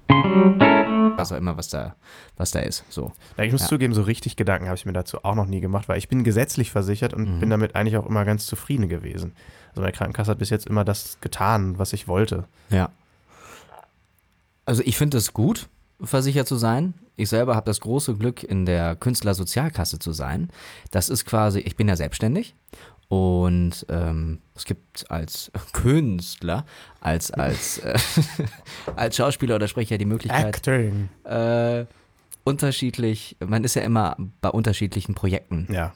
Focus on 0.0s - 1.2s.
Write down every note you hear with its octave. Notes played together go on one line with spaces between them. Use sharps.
C#3 C6
F#3 G3
G#3 C#4 E4 A4 A#4
A3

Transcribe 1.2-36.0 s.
was auch immer, was da, was da ist. So. Ja, ich muss zugeben, so richtig Gedanken habe ich mir dazu auch noch nie gemacht, weil ich bin gesetzlich versichert und Mhm. bin damit eigentlich auch immer ganz zufrieden gewesen. Also meine Krankenkasse hat bis jetzt immer das getan, was ich wollte. Ja. Also ich finde es gut, versichert zu sein. Ich selber habe das große Glück, in der Künstlersozialkasse zu sein. Das ist quasi, ich bin ja selbstständig und ähm, es gibt als Künstler, als, als, äh, als Schauspieler oder Sprecher die Möglichkeit, Acting. äh, unterschiedlich, man ist ja immer bei unterschiedlichen Projekten Ja.